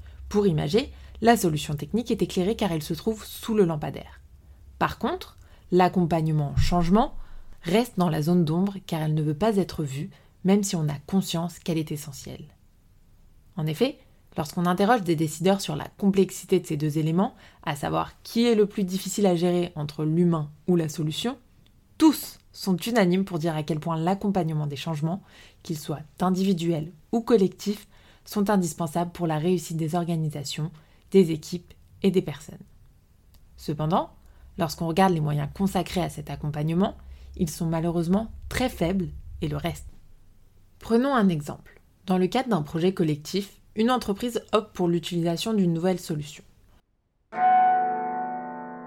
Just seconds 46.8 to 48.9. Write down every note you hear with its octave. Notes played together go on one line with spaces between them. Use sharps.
B2 D3 F3 A3